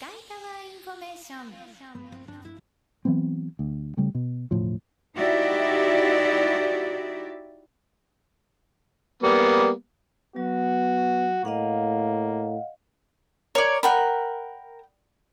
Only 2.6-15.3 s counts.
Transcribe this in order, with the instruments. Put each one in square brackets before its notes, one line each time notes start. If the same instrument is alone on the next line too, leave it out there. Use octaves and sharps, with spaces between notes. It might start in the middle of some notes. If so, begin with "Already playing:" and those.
[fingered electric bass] E3 F#3 B3 C4
D2
C#3 G3 A3
B2
E1 D2 A2 F3
[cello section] D#4 E4 F#4 G4 D5 E5
[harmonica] G3 A#3 B3
[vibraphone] F#3 [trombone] B3 [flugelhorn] F#4
[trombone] A2 [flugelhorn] A#3 [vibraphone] D#5 F5 F#5
[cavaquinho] A#4 [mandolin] C#5 D5
[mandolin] A#4 [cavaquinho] F#5 G5 B5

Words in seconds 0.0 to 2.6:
with me tonight?